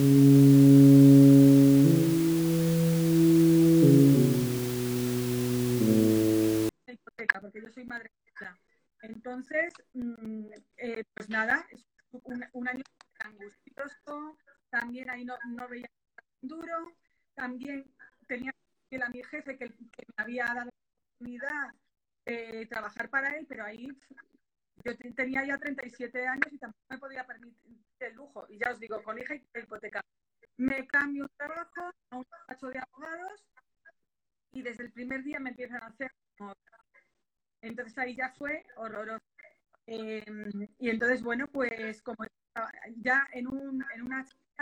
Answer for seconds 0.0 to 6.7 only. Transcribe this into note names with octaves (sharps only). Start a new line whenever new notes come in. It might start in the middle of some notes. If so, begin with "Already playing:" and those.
Already playing: C#3
E3
C#3
B2
A2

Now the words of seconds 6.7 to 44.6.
hipoteca, porque yo soy madre. Entonces, mm, eh, pues nada, es un, año angustioso, también ahí no, no veía duro, también tenía que a mi jefe que, que, me había dado la oportunidad de trabajar para él, pero ahí yo tenía ya 37 años y tampoco me podía permitir el lujo. Y ya os digo, con hija y hipoteca. Me cambio un trabajo a un despacho de abogados y desde el primer día me empiezan a hacer entonces ahí ya fue horroroso. Em, y entonces, bueno, pues como ya en, un, en una